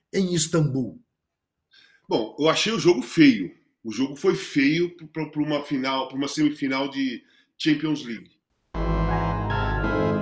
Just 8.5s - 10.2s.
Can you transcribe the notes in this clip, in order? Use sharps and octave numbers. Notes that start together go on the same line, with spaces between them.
G#1 E3 C5
F#5 G#5 A#5
C3 A4 A5 F6 G#6
F2 G#2 D#3 E4 G#4 C5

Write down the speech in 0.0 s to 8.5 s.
em Istambul? Bom, eu achei o jogo feio. O jogo foi feio para uma final, para uma semifinal de Champions League.